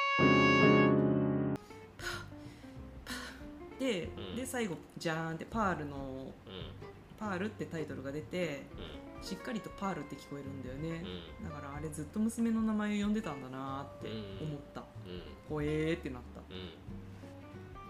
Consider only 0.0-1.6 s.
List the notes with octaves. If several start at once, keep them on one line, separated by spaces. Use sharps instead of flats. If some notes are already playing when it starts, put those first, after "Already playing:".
Already playing: C#5
F2 C#3 G#3 D4 F#4
F2 C#3 G#3 D4 F#4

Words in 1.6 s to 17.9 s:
うで,、うん。で最後じゃーんってパールのんうん「パール」ってタイトルが出てうん。しっかりとパールって聞こえるんだよね。うん。だからあれずっと娘の名前を呼んでたんだなーって思った。うん。ほえーってなった。うん。